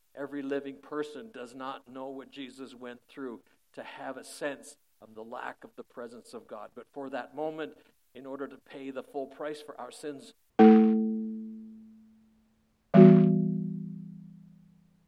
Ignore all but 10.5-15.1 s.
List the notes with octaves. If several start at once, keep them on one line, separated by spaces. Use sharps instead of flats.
A3 E4 A4
E3 G3 B3 F#4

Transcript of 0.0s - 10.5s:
Every living person does not know what Jesus went through to have a sense of the lack of the presence of God. But for that moment, in order to pay the full price for our sins,